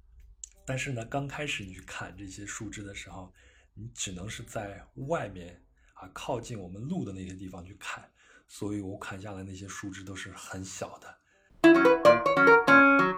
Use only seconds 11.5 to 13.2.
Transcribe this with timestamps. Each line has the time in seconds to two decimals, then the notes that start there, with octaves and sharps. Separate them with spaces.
11.64 E4
11.74 F#3 C#4
11.85 B4
12.05 A#2 D5
12.26 C#5
12.37 F#3 C#4
12.47 A#4
12.67 A#2 C#4
12.99 F#3